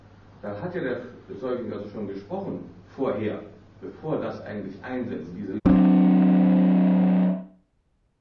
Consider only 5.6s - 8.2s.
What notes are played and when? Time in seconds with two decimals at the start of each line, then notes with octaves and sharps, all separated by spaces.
5.66 F#3 C4 D4